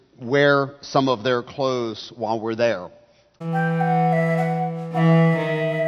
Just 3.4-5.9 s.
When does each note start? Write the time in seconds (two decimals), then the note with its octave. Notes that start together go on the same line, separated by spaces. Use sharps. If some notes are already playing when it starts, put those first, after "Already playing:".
Already playing: E3
3.53 G5
3.81 F#5
4.09 F#5
4.13 E5
4.38 F#5
4.94 E3 F#5
4.98 E5
5.37 D#3